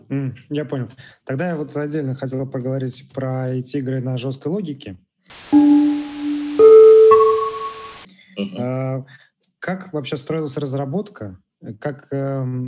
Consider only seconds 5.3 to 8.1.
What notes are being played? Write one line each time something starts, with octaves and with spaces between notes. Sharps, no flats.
D4
A4
C#6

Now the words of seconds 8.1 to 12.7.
Uh-huh. Как вообще строилась разработка? Как э,